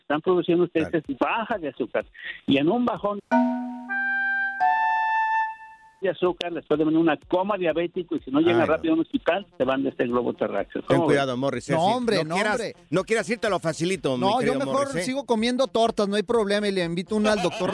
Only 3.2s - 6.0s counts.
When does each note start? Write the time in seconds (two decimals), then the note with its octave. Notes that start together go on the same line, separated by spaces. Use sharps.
3.32 B3 E5 A#5
3.90 G5
4.60 F#5 A5